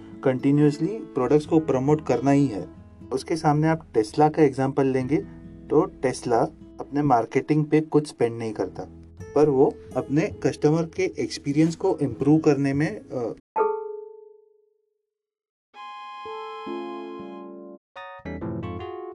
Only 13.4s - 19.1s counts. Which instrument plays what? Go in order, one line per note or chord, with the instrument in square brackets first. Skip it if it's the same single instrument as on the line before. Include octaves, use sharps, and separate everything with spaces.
[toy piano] G#4 A4 B4 G5 A5
[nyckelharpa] G#5 C6
[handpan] A4
A3 C#4 F4
G3
[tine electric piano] C#5 F#5 A#5 D#6 A6 A#6
E2 G3 C#4 D#4 A4 B6
F#2 A2 C3 E3 F3
F2 G#2 F4 A4 C#6
F4 F#4 G#4